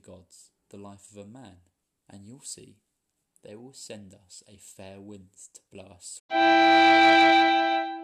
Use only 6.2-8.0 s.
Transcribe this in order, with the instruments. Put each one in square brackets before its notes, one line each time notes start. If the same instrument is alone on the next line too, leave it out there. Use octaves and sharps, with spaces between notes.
[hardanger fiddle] E4 G5